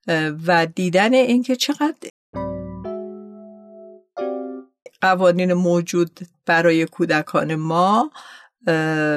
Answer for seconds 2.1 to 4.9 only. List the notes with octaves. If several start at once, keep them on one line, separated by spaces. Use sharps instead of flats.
C2 G#2 F#3 C4 D5 B5
G#3 F#4 G#4 E5
C4 F#4 G4 D5 F5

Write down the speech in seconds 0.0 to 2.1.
و دیدن اینکه چقدر